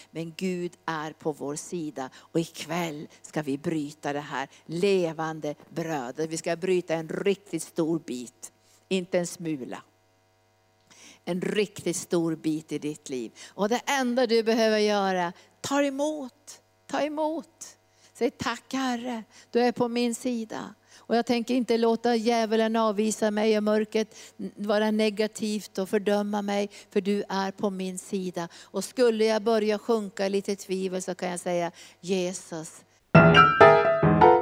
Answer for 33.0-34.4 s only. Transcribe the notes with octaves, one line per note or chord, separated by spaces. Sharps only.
A#1 E2 E5 E7
E6 F6 G6 D7 F7
G#4 A#4 E5 G5 D#6 A6
E5
E2 G#2
F4 A4 B4 F#5 A#5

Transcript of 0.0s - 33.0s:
Men Gud är på vår sida. Och ikväll ska vi bryta det här levande brödet. Vi ska bryta en riktigt stor bit, inte en smula en riktigt stor bit i ditt liv. Och det enda du behöver göra, ta emot, ta emot. Säg tack Herre, du är på min sida. Och jag tänker inte låta djävulen avvisa mig och mörkret vara negativt och fördöma mig, för du är på min sida. Och skulle jag börja sjunka i lite tvivel så kan jag säga, Jesus